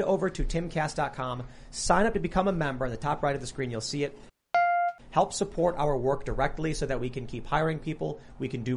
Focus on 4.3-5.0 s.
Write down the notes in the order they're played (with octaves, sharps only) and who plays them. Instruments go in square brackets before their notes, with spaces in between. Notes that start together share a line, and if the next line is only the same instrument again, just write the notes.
[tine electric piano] F5